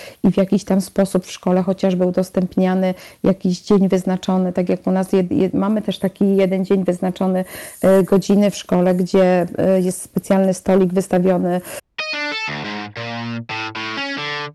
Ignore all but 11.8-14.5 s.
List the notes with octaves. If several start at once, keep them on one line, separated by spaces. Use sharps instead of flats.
D#5
D4
A4
D2
G#2
A#2
A2
A2
C#4
D3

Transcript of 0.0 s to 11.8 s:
i w jakiś tam sposób w szkole chociażby udostępniany jakiś dzień wyznaczony, tak jak u nas mamy też taki jeden dzień wyznaczony godziny w szkole, gdzie e, jest specjalny stolik wystawiony